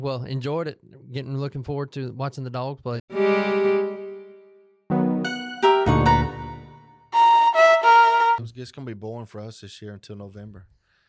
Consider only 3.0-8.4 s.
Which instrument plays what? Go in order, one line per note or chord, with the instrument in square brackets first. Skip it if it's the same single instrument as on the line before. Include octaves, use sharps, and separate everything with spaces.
[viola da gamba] G3 G#3 G4
[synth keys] D#3 F#3 B3
[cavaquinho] F#5 [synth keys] F#6
[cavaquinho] G4 A#4 E5
[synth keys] D2 A#2 D3 [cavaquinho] D#4 F#5 C#6
[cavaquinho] A4 B4 A#5
[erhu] A#5
E5
A#4